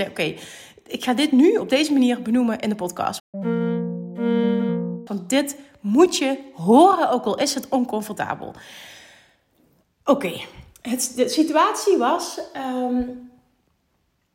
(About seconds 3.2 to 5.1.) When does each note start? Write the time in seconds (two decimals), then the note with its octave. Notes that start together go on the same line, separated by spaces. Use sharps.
3.34 G3
3.43 F3 A#3
4.18 G3 A#3
4.43 G3
4.68 F3